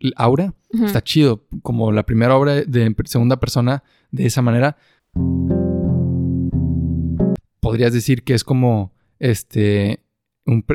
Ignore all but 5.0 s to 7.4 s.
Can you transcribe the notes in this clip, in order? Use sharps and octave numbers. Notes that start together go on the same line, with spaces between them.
F2 C3
F3 G3
F2 C3
E2 C3
C3 F#3 G#3